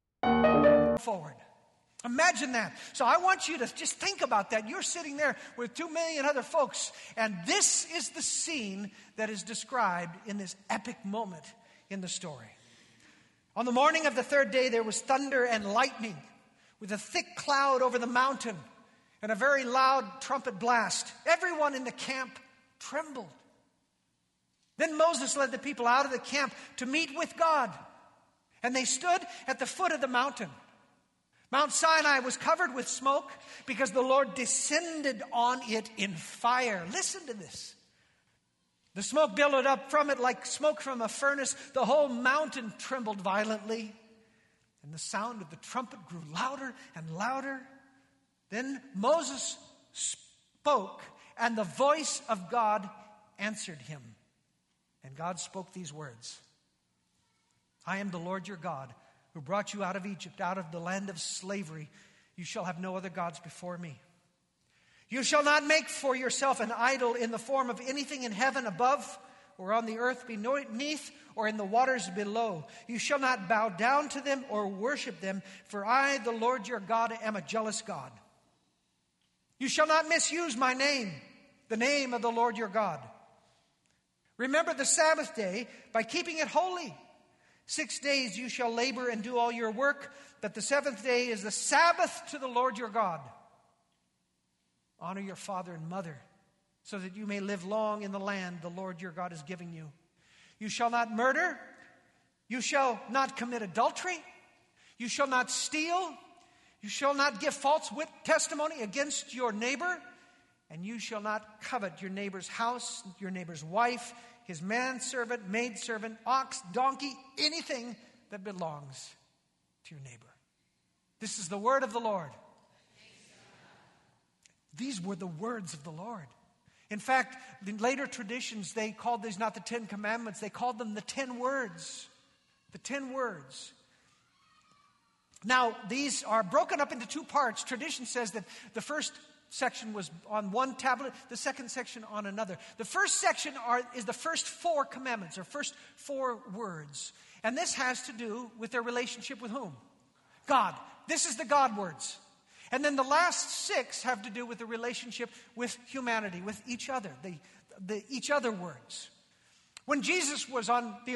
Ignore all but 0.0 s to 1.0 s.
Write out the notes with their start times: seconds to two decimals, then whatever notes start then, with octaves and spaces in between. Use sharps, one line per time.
0.23 D#2 F#5
0.44 D#5
0.54 D3
0.64 D5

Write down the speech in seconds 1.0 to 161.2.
forward. Imagine that. So I want you to just think about that. You're sitting there with two million other folks, and this is the scene that is described in this epic moment in the story. On the morning of the third day, there was thunder and lightning with a thick cloud over the mountain and a very loud trumpet blast. Everyone in the camp trembled. Then Moses led the people out of the camp to meet with God. And they stood at the foot of the mountain. Mount Sinai was covered with smoke because the Lord descended on it in fire. Listen to this. The smoke billowed up from it like smoke from a furnace. The whole mountain trembled violently. And the sound of the trumpet grew louder and louder. Then Moses spoke, and the voice of God answered him. And God spoke these words I am the Lord your God, who brought you out of Egypt, out of the land of slavery. You shall have no other gods before me. You shall not make for yourself an idol in the form of anything in heaven above, or on the earth beneath, or in the waters below. You shall not bow down to them or worship them, for I, the Lord your God, am a jealous God. You shall not misuse my name, the name of the Lord your God. Remember the Sabbath day by keeping it holy. Six days you shall labor and do all your work, but the seventh day is the Sabbath to the Lord your God. Honor your father and mother, so that you may live long in the land the Lord your God is giving you. You shall not murder. You shall not commit adultery. You shall not steal. You shall not give false wit- testimony against your neighbor. And you shall not covet your neighbor's house, your neighbor's wife, his manservant, maidservant, ox, donkey, anything that belongs to your neighbor. This is the word of the Lord. These were the words of the Lord. In fact, in later traditions, they called these not the Ten Commandments, they called them the Ten Words. The Ten Words. Now, these are broken up into two parts. Tradition says that the first section was on one tablet, the second section on another. The first section are, is the first four commandments, or first four words. And this has to do with their relationship with whom? God. This is the God words. And then the last six have to do with the relationship with humanity, with each other, the, the each other words. When Jesus was on the